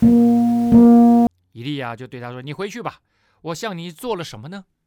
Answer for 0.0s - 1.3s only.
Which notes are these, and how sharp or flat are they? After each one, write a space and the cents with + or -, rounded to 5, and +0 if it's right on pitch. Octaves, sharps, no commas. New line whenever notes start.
A#3 +25
A#3 +20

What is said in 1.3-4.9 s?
以利亚就对他说：“你回去吧，我向你做了什么呢？”